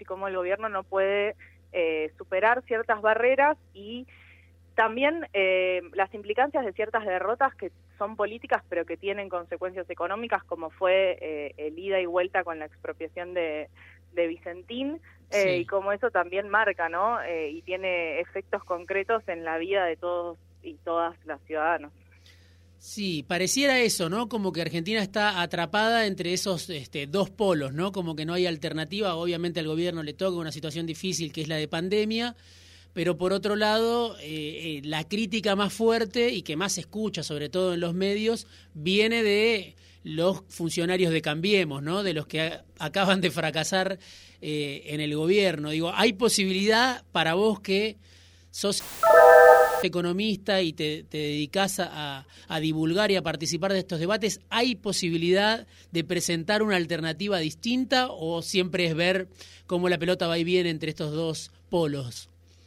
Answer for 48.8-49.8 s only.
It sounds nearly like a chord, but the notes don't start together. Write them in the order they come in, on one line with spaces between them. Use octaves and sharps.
E5 A5 D#5 B4 G5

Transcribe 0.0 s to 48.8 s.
cómo el gobierno no puede eh, superar ciertas barreras y también eh, las implicancias de ciertas derrotas que son políticas pero que tienen consecuencias económicas como fue eh, el ida y vuelta con la expropiación de, de Vicentín eh, y como eso también marca, ¿no? Eh, y tiene efectos concretos en la vida de todos y todas las ciudadanos. Sí, pareciera eso, ¿no? Como que Argentina está atrapada entre esos este, dos polos, ¿no? Como que no hay alternativa. Obviamente al gobierno le toca una situación difícil que es la de pandemia, pero por otro lado, eh, la crítica más fuerte y que más se escucha, sobre todo en los medios, viene de los funcionarios de Cambiemos, ¿no? De los que acaban de fracasar eh, en el gobierno. Digo, ¿hay posibilidad para vos que sos